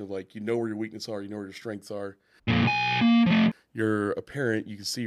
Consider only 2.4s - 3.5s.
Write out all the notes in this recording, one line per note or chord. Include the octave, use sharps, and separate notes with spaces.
F2 A#2
B1 G#5
A#3
F3 A3